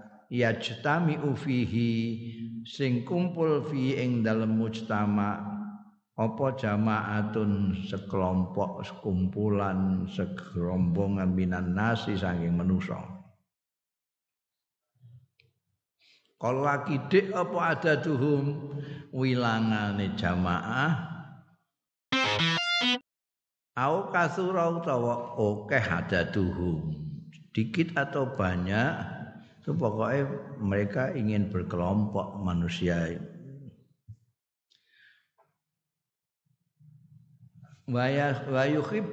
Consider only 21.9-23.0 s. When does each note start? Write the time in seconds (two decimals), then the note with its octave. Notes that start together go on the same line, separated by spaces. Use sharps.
22.13 C4
22.24 G#2
22.40 E3
22.58 F5
22.82 B3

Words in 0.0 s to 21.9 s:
yajtami fihi. Sing kumpul fi ing dalam mujtama. Apa jamaatun sekelompok sekumpulan segerombongan minan nasi saking manusia Kalau lagi dik apa ada tuhum wilangane jamaah.